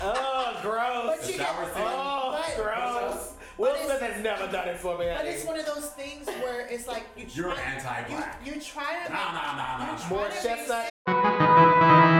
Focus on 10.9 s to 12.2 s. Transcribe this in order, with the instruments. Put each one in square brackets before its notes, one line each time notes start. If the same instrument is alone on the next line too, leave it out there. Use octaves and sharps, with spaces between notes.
[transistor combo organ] F#3 [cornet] B4
[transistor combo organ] G#3
D#3
E3
E3
D#3
E3